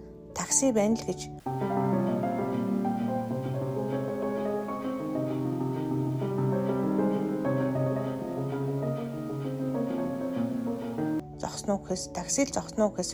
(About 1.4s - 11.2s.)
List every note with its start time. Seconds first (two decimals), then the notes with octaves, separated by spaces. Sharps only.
1.46 C3 G5
1.61 G3
1.70 F5
1.77 C3
1.93 F3 C#5
2.08 A#2 D#5
2.23 C4 F5
2.38 G3
2.54 A#2
2.69 A#2
2.85 A#2 G5
3.00 A#2
3.08 C5
3.15 A#2
3.30 C3 C5
3.46 C3
3.54 C#5
3.61 C3
3.76 G#3 C5
3.92 C4 C#5
4.07 G#3 C#5
4.22 G#3 C#5
4.37 G#3
4.45 D#5
4.53 G#3
4.68 C4 C#6
4.84 C4
5.00 D#3
5.15 C3 D#5
5.30 C3
5.45 F3
5.60 C3
5.76 D#3
5.91 C3
6.07 C3
6.21 G3
6.38 C3
6.52 C4 C#5
6.68 G3
6.83 D#3
6.98 G#3 C5
7.14 D#3
7.29 C4
7.45 C3 C#5
7.60 C4 C#5
7.75 C3 D#5
7.86 G#3 C#5
7.96 D#5
8.06 C4
8.21 F3
8.37 C#3
8.52 C#3
8.68 C#3
8.82 A#3 D#5
8.98 A#3
9.14 D#3
9.29 C#3
9.44 C4
9.60 C4
9.74 A#3 C#5
9.90 F3
9.98 C#5
10.05 F3
10.20 C4 C#5
10.36 A#2
10.51 A#2
10.66 A#3 C#5
10.82 A#3
10.98 D#3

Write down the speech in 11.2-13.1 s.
зогсноо гэхээс такси л зогсноо гэхээс